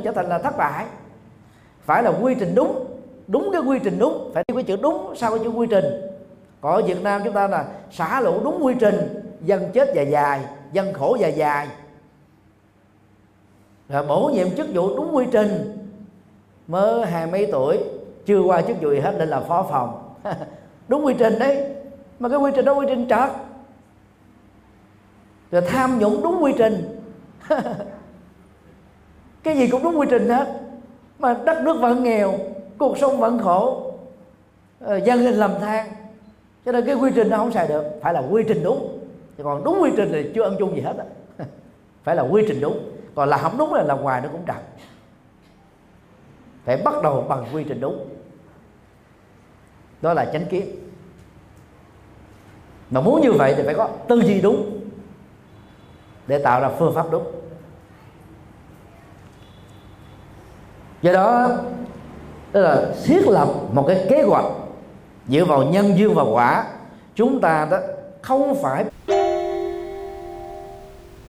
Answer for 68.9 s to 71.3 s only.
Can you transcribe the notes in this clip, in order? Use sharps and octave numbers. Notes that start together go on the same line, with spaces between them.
F4 G4 D#5 F5 G5